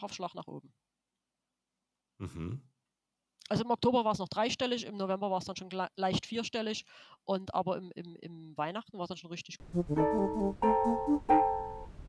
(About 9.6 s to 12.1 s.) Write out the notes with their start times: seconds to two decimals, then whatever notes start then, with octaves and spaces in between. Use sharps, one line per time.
9.73 F3
9.88 D3
9.96 D#3 D#4 A4 D5
10.12 A3
10.18 G3
10.34 A3
10.40 G3
10.62 A3 A4 C5 G5 A#5
10.85 A#3
11.07 D4
11.29 D#4 A4 C5 G5 A#5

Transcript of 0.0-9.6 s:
auf Schlag nach oben. Mhm. Also im Oktober war es noch dreistellig, im November war es dann schon leicht vierstellig und aber im, im, im Weihnachten war es dann schon richtig